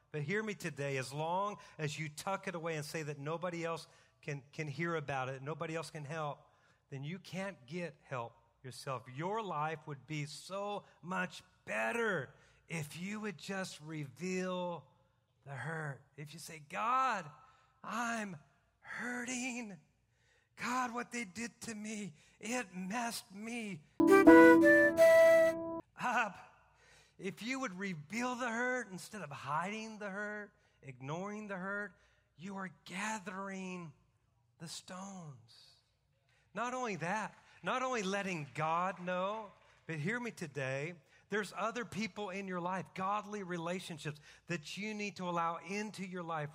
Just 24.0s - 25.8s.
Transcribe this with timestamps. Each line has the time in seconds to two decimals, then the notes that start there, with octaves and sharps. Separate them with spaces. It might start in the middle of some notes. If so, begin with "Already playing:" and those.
Already playing: D4 E4
24.09 G4
24.26 E4 B4
24.62 D5
24.98 E5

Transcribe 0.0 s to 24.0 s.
But hear me today, as long as you tuck it away and say that nobody else can, can hear about it, nobody else can help, then you can't get help yourself. Your life would be so much better if you would just reveal the hurt. If you say, God, I'm hurting. God, what they did to me, it messed me